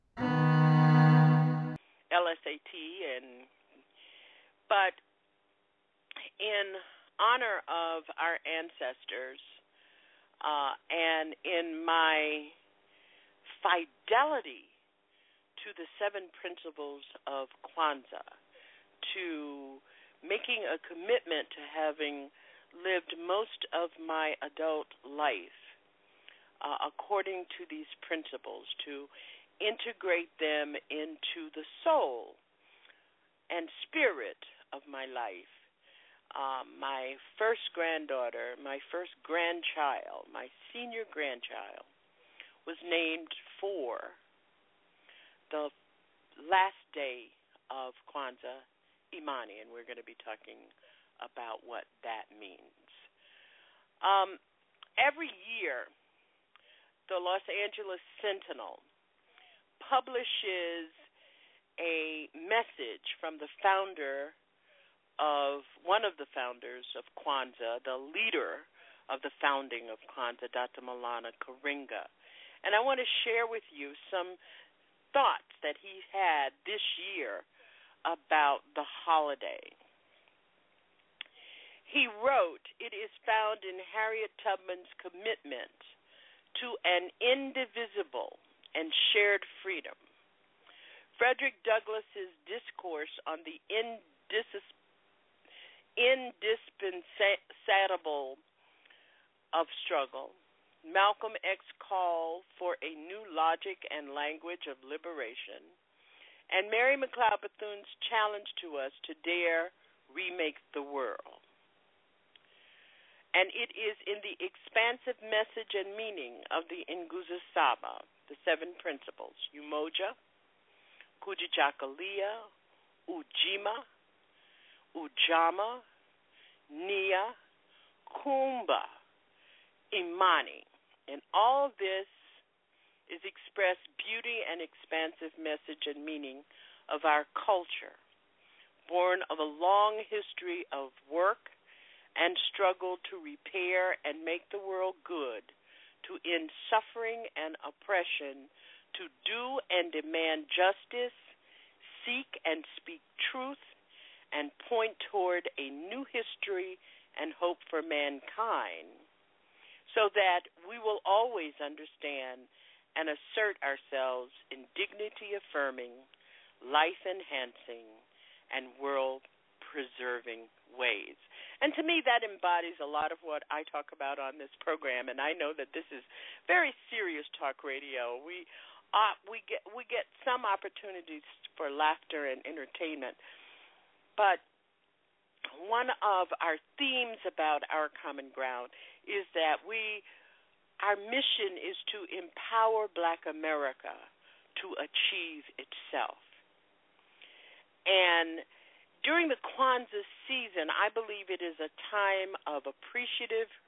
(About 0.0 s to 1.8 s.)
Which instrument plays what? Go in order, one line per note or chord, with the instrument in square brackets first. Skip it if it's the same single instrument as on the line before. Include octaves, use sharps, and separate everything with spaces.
[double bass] D#3 B3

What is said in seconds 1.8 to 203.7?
LSAT, and but in honor of our ancestors uh, and in my fidelity to the seven principles of Kwanzaa, to making a commitment to having lived most of my adult life uh, according to these principles, to integrate them into the soul and spirit of my life. Um, my first granddaughter, my first grandchild, my senior grandchild, was named for the last day of Kwanzaa Imani, and we're going to be talking about what that means. Um, every year, the Los Angeles Sentinel publishes a message from the founder of one of the founders of Kwanzaa, the leader of the founding of Kwanzaa, Dr. Maulana Karenga. And I want to share with you some thoughts that he had this year about the holiday. He wrote, it is found in Harriet Tubman's commitment to an indivisible and shared freedom. Frederick Douglass's discourse on the indis- indispensable of struggle, Malcolm X call for a new logic and language of liberation, and Mary McLeod Bethune's challenge to us to dare remake the world. and it is in the expansive message and meaning of the Nguzo Saba, the seven principles, Umoja, Kujichagulia, Ujima, Ujamaa, Nia, Kuumba, Imani. And all this is expressed beauty and expansive message and meaning of our culture, born of a long history of work and struggle to repair and make the world good, to end suffering and oppression, to do and demand justice, seek and speak truth, and point toward a new history and hope for mankind so that we will always understand and assert ourselves in dignity affirming, life enhancing, and world preserving ways. And to me, that embodies a lot of what I talk about on this program. And I know that this is very serious talk radio. We uh, we get we get some opportunities for laughter and entertainment, but one of our themes about our common ground is that we our mission is to empower black America to achieve itself. And during the Kwanzaa season, I believe it is a time of appreciative